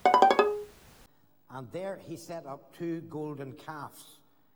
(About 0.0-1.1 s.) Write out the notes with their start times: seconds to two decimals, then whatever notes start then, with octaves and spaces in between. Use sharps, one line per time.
0.05 F#5
0.14 B5
0.22 G5
0.30 C#5
0.39 G#4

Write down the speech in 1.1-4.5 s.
And there he set up two golden calves